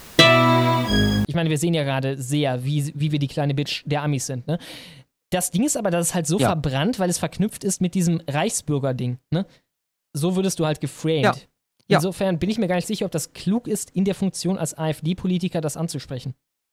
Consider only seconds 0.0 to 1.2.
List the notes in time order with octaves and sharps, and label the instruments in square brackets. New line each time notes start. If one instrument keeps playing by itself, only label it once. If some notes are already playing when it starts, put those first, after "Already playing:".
[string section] B2 E4 [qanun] D5 E5
[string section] G#1 G#2 G#6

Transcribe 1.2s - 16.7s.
Ich meine, wir sehen ja gerade sehr, wie, wie wir die kleine Bitch der Amis sind. Ne? Das Ding ist aber, dass es halt so Ja. verbrannt, weil es verknüpft ist mit diesem Reichsbürger-Ding. Ne? So würdest du halt geframed. Ja. Ja. Insofern bin ich mir gar nicht sicher, ob das klug ist, in der Funktion als AfD-Politiker das anzusprechen.